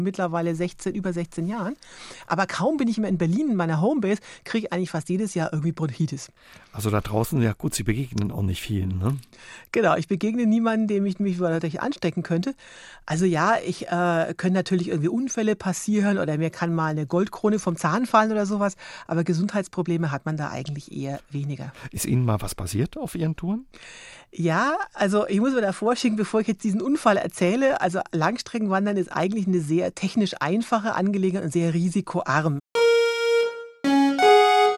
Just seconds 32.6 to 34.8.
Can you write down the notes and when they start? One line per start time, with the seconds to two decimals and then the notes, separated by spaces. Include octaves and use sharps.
32.75 A#4
33.84 C#4
34.19 G#4 F#5